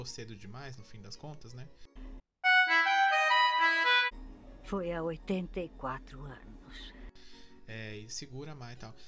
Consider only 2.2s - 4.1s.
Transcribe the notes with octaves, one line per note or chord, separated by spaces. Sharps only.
F#5
E4
G5
D#5
B5
E4
B4